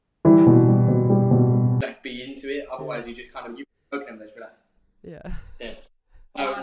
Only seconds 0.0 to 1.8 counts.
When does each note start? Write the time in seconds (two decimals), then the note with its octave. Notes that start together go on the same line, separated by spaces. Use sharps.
0.25 E3 G3 E4
0.47 B2
0.68 G3
0.88 B2
1.10 G3
1.31 B2
1.52 G3